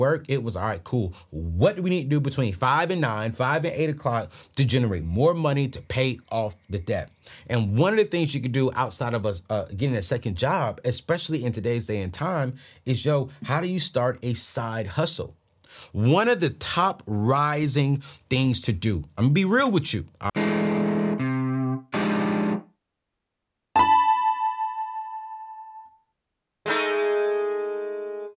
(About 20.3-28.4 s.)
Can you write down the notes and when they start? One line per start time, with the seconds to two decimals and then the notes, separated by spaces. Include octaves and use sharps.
20.36 E3 G#3 A3 D4
21.19 C3
21.94 F3 G#3 D4 D#4 G4
23.76 A5 B5
26.66 G#3 A3 D#4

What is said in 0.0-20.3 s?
work. It was all right, cool. What do we need to do between five and nine, five and eight o'clock to generate more money to pay off the debt? And one of the things you could do outside of us uh, getting a second job, especially in today's day and time, is yo, how do you start a side hustle? One of the top rising things to do, I'm gonna be real with you, all